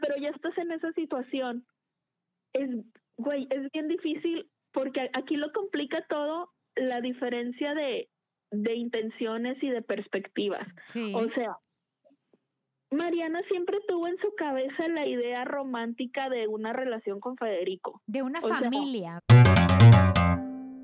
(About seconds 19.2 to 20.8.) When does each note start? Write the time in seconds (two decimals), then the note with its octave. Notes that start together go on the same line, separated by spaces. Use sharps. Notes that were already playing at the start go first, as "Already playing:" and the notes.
19.30 B2
19.45 F#2
19.56 F2
19.69 F#2
19.80 A#2
19.92 F#2
20.16 F2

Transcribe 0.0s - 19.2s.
pero ya estás en esa situación es, güey, es bien difícil porque aquí lo complica todo la diferencia de, de intenciones y de perspectivas. O sea, Mariana siempre tuvo en su cabeza la idea romántica de una relación con Federico. De una familia,